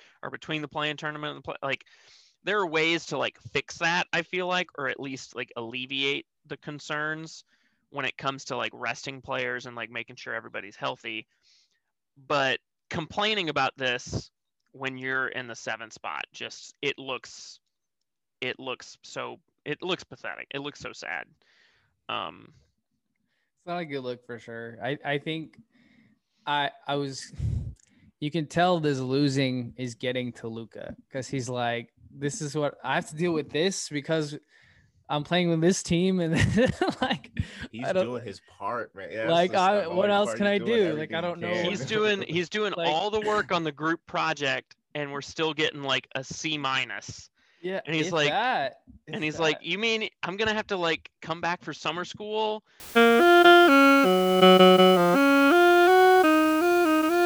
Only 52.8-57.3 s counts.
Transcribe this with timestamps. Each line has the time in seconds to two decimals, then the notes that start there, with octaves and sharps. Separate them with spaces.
52.96 A#3
53.20 F4
53.44 F4
53.68 C#4
54.05 F#3
54.42 F#3
54.59 F#3
54.78 F#3
54.97 F3
55.15 C#4
55.51 F4
55.88 F#4
56.24 D#4
56.61 F4
56.86 D#4
57.03 D#4
57.10 F4